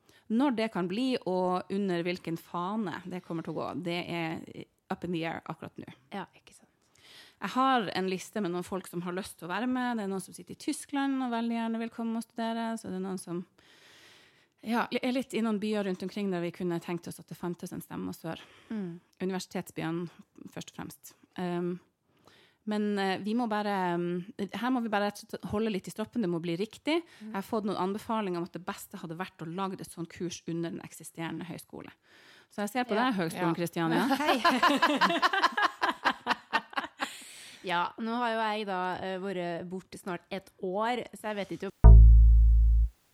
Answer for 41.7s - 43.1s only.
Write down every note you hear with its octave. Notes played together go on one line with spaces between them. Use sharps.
A1